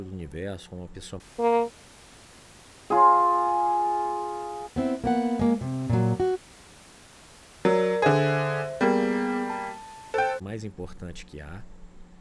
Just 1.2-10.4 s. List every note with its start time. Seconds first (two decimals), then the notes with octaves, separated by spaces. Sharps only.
1.39 A#3
2.90 F4 G#4
4.76 B3 C4 E4
5.04 A#3 B3 F#5
5.39 G#3 A#3
5.61 C3
5.90 A#2 F#3
6.20 F#4
7.65 F#3 A#4 D5
8.02 D3 G#4 C5 E5
8.81 G3 A#3 B3 G#4
9.50 A5
10.14 A4 C5 G5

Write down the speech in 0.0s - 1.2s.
do universo, como a pessoa